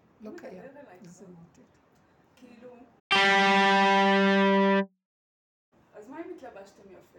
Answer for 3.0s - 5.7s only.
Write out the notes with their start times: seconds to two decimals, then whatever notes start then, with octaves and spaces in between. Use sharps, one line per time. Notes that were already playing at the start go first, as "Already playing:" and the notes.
3.12 G3 G4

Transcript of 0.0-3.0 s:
לא מדבר קיים. אליי זה כבר. כאילו,